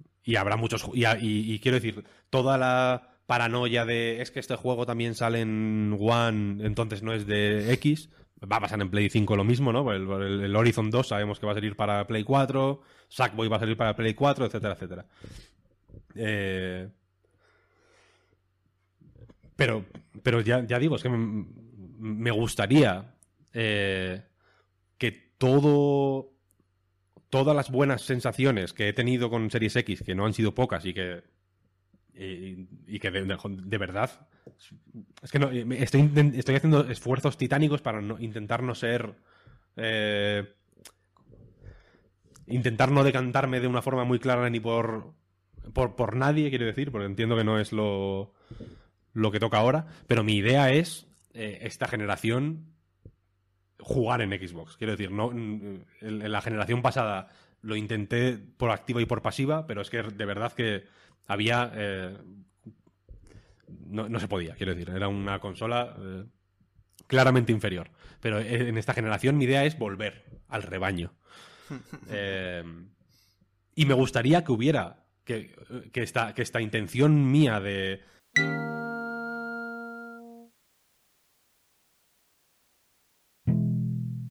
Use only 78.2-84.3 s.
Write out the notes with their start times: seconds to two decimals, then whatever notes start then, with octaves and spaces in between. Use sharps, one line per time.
78.36 D#3 A#3 C#4 G4 F6 B6
83.47 B2 E3 G#3